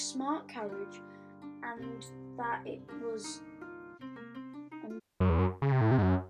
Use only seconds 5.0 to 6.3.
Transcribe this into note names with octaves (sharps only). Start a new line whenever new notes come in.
F#2
E2
F#2
C#3
C3
A2
C3
G#2
F#2